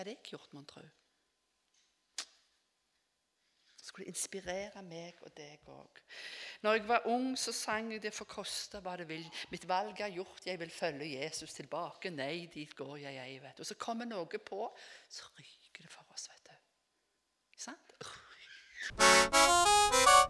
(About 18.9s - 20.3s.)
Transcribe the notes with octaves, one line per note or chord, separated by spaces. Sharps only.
F#3 A3 C#4
C#4 E4
F4
G#4
C4 B4
C#5 D5 F#5